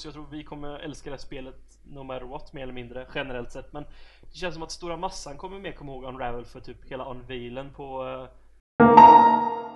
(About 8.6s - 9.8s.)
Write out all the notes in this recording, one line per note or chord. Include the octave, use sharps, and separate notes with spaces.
A#3
A#5